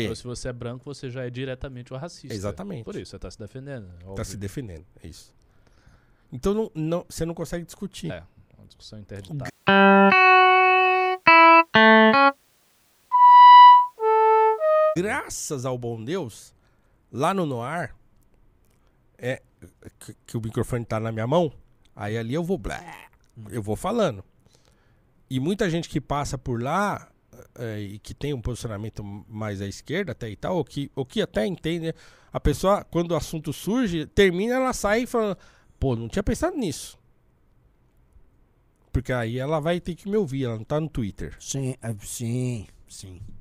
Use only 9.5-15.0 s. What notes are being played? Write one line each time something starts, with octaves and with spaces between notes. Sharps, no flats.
G3
F#4
E4
A3
C#4
B5
A4
D#5